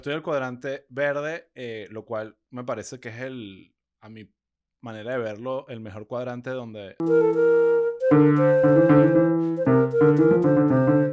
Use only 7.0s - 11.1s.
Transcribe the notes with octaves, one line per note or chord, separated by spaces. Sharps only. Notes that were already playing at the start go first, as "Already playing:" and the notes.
Already playing: E3
A#4
A4
A#4
C5
D3 A#4
C5
D3
E3
D3
E3
E3
C5
C3 A#4
A#4
D3
E3 A#4
F3
D3 C5
D3
C3 C5
D3